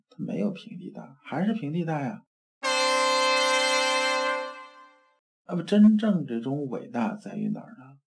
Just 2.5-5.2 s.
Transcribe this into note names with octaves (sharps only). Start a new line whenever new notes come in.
C4 D4 C5